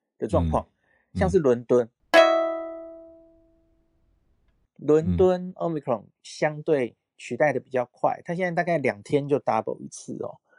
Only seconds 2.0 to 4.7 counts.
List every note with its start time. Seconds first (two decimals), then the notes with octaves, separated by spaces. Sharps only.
2.14 E4 F#4 D#5 E5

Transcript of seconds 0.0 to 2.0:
的状况，像是伦敦。